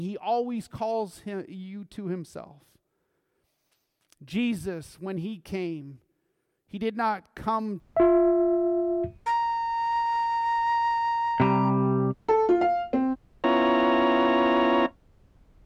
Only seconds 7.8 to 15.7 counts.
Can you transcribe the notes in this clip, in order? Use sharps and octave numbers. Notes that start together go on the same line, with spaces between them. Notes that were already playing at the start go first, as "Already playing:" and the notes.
F4 E5
A#5
C3 G3
A4
F4
F5
C4
B3 C#4 E4 F4 C#5 A#5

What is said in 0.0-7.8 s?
He always calls him, you to Himself. Jesus, when He came, He did not come